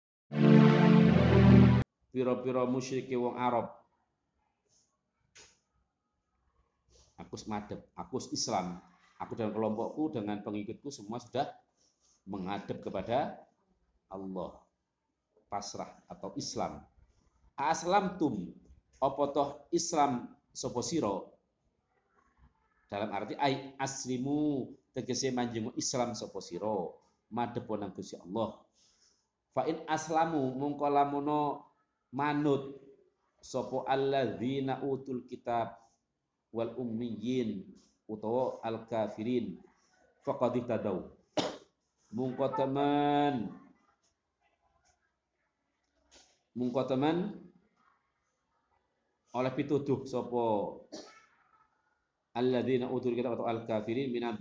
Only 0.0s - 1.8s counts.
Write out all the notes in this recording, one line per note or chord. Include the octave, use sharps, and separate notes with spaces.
D3 F3 A3
E2 B2 G3